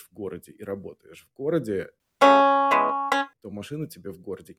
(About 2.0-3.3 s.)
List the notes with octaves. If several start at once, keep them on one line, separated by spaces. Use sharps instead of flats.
C#3 F#3 A3 C#4
E3 G#3 B3
C#4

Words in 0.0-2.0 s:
в городе и работаешь в городе,